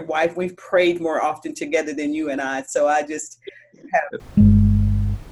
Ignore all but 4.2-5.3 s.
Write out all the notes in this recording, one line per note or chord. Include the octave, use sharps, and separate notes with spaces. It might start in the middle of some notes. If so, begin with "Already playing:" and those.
G1 G#3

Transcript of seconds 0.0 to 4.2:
wife. We've prayed more often together than you and I. So I just have